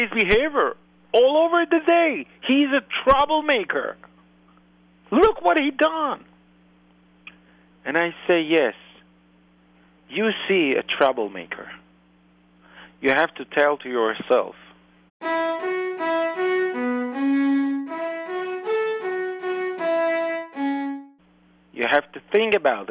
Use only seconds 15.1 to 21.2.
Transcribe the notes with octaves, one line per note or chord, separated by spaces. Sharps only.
E4
F#4
E4
F#4
B3
C#4
E4
F#4
A4
F#4
F#4
E4
C#4